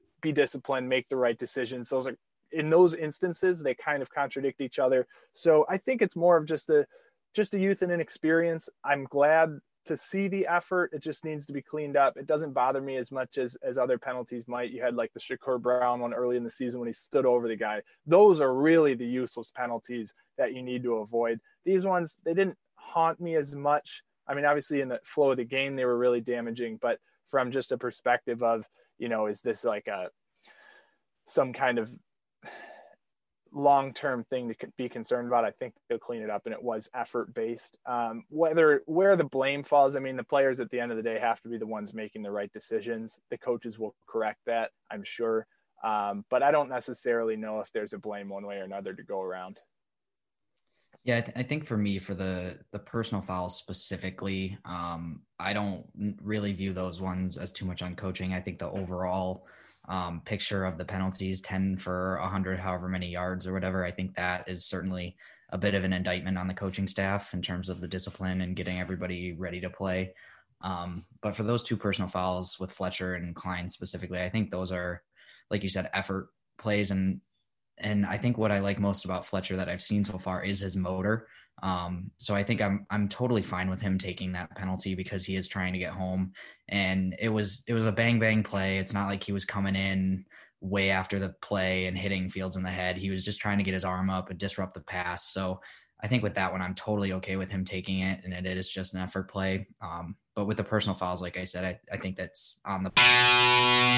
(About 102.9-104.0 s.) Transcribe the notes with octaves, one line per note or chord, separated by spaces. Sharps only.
B2